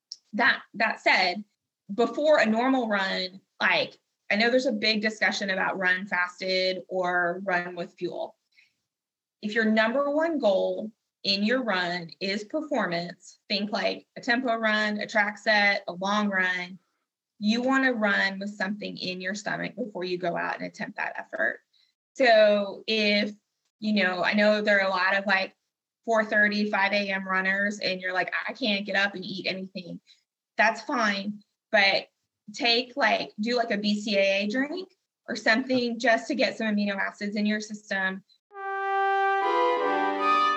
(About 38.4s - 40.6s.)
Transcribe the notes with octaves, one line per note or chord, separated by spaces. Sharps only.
G4
F4 G#4 B4 B5
G3 D4 F#4 G4
D5 D#6